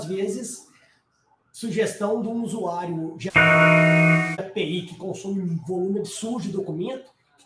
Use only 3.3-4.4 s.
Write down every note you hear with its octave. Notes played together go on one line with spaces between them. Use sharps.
E3 D#4 F#4 A#4 F#6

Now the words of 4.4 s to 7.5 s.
API que consome um volume absurdo de documento, que